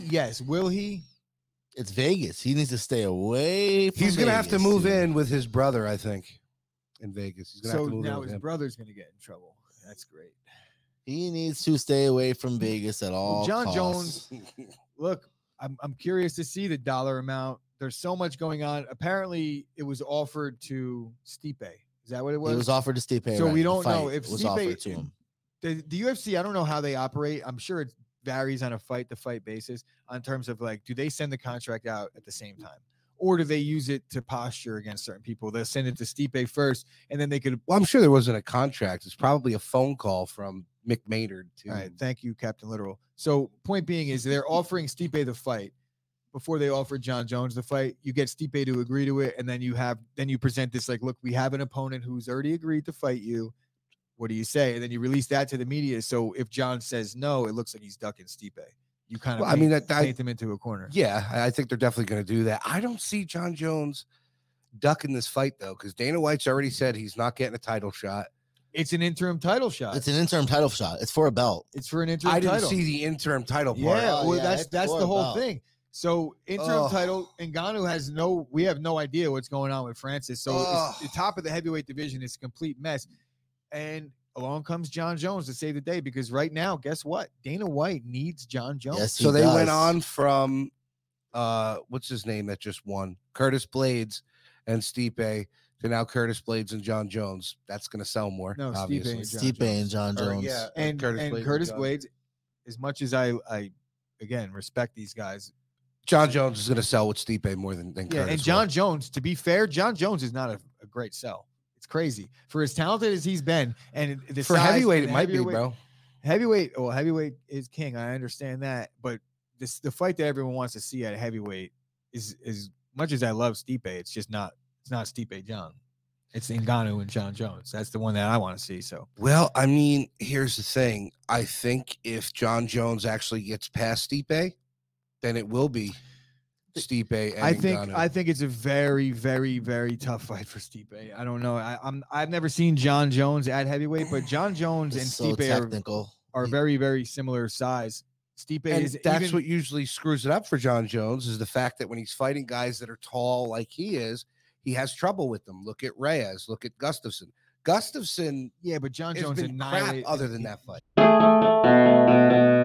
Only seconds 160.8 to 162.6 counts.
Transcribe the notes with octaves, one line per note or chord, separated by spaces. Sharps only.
A3 G#4
A3
A3
B2
A3
B2
B2